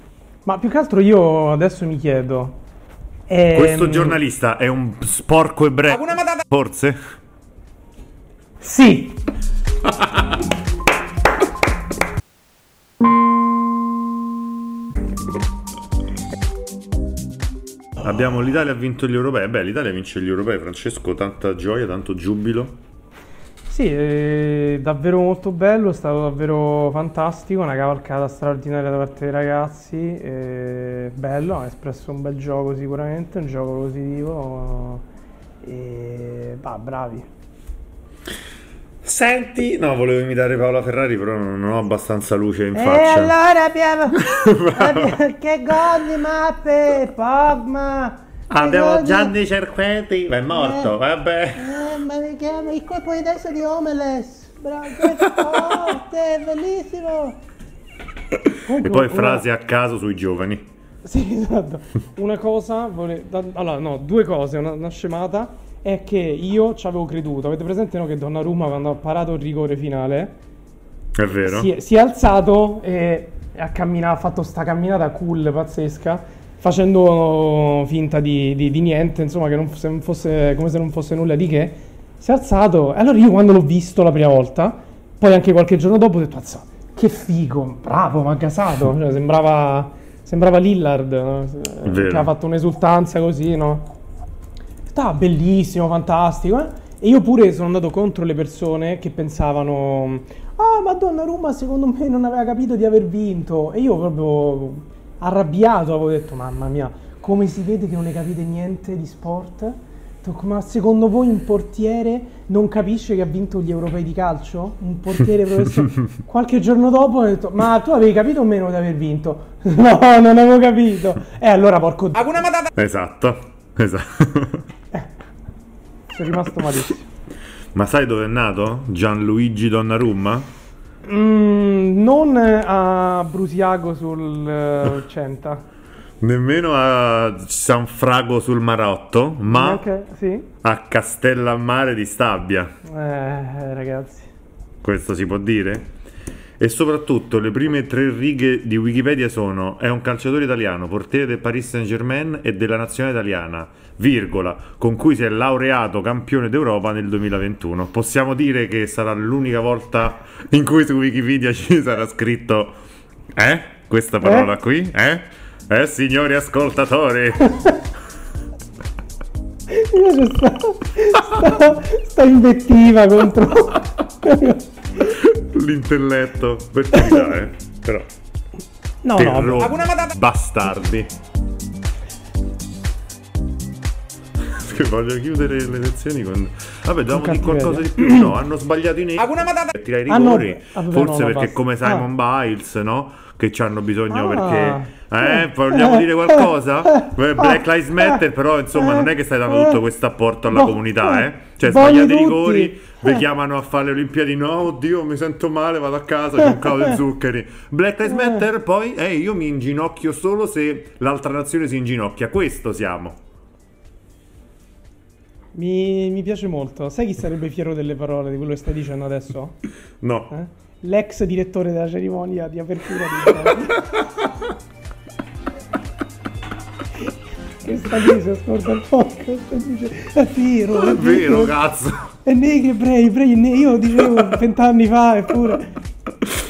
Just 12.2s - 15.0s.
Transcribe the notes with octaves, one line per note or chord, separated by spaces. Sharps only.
A#3 C6